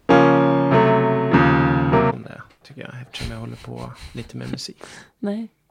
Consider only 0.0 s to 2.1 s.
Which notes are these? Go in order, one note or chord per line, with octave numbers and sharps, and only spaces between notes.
C#3 F3 A#3 C#4
C3 F#3 A3
D#2 C#3 F3
C3 F#3 A#3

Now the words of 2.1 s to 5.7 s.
om det, tycker jag. Eftersom jag håller på lite med musik. Nej,